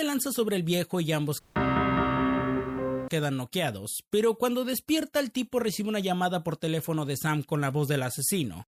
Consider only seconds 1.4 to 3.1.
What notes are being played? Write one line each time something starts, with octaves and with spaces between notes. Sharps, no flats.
C2
C2
C2
C3
C3
C3
C4